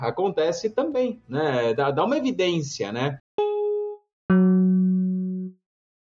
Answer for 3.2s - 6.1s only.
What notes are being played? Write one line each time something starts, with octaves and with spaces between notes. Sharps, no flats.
G#4
F#3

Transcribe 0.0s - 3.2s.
Acontece também, né? Dá, dá uma evidência, né?